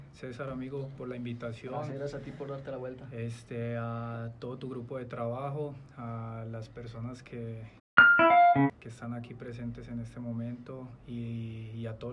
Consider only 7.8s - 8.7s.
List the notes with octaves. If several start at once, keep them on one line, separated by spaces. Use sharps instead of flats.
F6
E4
F5
C#3